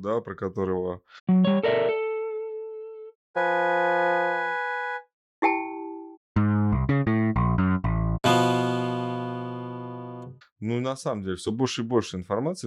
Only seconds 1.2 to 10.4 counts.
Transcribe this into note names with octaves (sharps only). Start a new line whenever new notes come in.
F#3
G3 C#5
A4 A#4 D5 E5
A4
F3 B4 G#5
E4 G4 G5 A5
G#2
C2
C#3
A2
A#1
F#2
A1
B2 F3 B3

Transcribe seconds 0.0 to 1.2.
да, про которого,